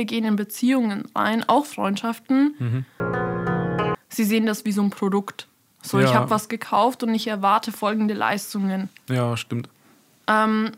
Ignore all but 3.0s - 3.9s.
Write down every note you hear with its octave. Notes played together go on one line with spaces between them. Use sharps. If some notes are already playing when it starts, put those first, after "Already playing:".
Already playing: F1 A#1 A#2 F3 G#3 C#4
B3
D#2 C#3 F3 A#3 B3
G#3